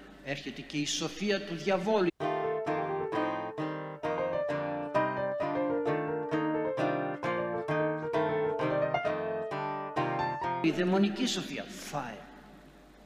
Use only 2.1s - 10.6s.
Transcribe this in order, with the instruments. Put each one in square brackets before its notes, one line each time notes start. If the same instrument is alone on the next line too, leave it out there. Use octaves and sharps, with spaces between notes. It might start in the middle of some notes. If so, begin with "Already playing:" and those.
[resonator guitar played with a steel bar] D#3 A3 D4 F4 [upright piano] G4
[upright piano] A4
[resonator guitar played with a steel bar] F2 D#3 A#3 F4 [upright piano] A4
[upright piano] G4
G4
A4
[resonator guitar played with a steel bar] A2 F3 C4 D#4
D#3 G3 C4
[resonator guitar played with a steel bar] F2 D#3 A#3 D#4 [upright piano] A#4
[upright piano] C5
D5
[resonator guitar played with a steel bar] F2 D3 G3 A#3 D4
[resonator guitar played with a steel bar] C3 G3 C4 D#4 [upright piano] D#5
[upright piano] D5
[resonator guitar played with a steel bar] D3 G3 D4 F4 [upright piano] D#5
[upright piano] C5
A#4
[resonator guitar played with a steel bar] D#3 A3 D4 F4 [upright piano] A4
[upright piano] A#4
[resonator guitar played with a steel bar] D#3 A#3 D#4 [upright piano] A4
[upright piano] A4
C5
[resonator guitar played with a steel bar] C3 D#3 G3 D4 F4
[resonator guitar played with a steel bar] A#2 F3 A#3 F4 [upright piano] C5
[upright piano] D5
A4
[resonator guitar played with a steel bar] D#3 A#3 D#4 [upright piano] A4
[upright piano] A4
A#4
[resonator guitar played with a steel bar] G2 D#3 A3 C4 [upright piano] A#4
[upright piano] A4
A#4
[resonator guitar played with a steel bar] C3 D#3 G3 [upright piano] C5
[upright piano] D5
D#5
F5
[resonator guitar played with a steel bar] F2 D#3 A3 [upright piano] D#5
[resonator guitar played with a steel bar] D3 G3 D4
[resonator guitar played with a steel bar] C3 D#3 G3 A#3 F4 [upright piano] G5
[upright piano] A5
[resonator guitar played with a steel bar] C3 F3 [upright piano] A#5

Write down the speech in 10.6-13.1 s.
η δαιμονική σοφία. Φάε